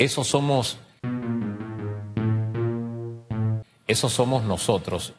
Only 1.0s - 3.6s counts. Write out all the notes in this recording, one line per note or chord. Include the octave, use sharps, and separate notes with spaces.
B2
A#2
G#2
A2
G#2
A2
A#2
A2